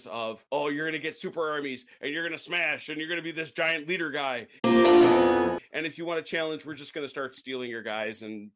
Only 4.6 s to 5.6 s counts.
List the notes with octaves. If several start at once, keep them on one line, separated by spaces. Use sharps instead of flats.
A#3 F4 G4 A#4 C5
A3 D4 F4 F#4
F2 E3 A3 B3 G#4 G#5